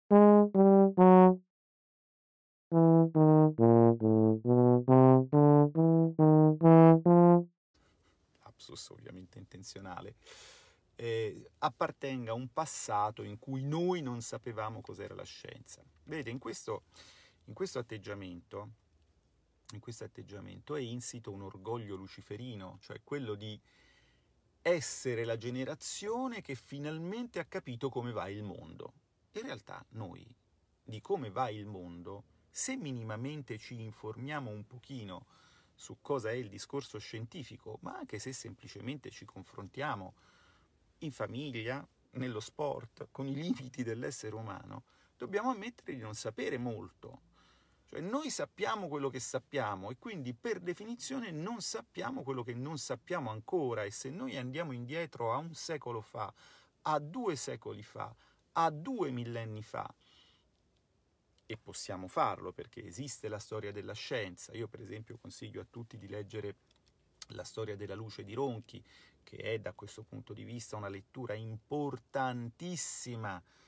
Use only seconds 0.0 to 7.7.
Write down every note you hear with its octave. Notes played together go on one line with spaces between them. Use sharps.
G#3
G3
F#3
E3
D#3
A#2
A2
B2
C3
D3
E3
D#3
E3
F3